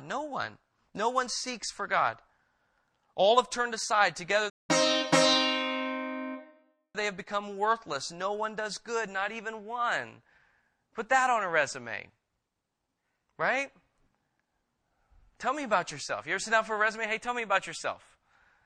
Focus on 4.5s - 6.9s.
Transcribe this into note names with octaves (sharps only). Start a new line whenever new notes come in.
C4 D#4
C4 D#4